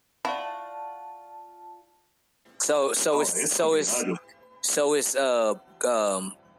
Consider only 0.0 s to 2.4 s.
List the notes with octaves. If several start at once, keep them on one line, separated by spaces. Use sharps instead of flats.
E4 F4 D5 F#5 A5 C#6 A#6